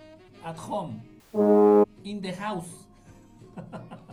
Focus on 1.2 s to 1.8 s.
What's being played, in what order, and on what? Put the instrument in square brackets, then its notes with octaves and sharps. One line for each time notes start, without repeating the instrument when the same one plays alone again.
[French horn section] G#2 G#3